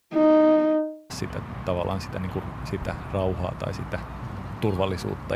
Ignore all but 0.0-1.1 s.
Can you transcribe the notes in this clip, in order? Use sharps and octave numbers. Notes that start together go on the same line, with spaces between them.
D#4